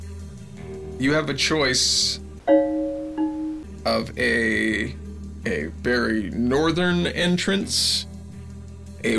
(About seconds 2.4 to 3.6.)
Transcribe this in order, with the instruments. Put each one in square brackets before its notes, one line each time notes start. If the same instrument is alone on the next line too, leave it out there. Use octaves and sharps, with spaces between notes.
[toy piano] D#4 C#5 F5
D#4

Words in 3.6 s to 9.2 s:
of a a very northern entrance, a